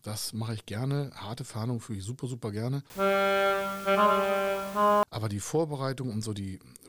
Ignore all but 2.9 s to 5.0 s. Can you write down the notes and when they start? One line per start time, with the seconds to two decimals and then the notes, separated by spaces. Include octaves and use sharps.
2.98 G3
3.86 G3
3.97 G#3
4.08 G3
4.75 G#3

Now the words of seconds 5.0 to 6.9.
Aber die Vorbereitung und so die,